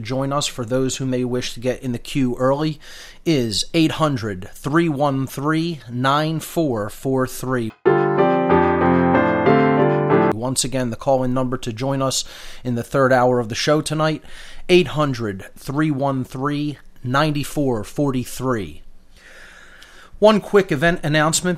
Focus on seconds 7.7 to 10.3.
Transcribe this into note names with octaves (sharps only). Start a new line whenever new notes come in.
D3 G3 F4 A4
F3 C4 G4 D5
F2 F3 D4 G4
F2 C3 F3 C4
A2 F3 D4 F4 C5
D3 A3 C4 G4 F5
D3 G3 F4 D5
A2 F3 A3 D4 G4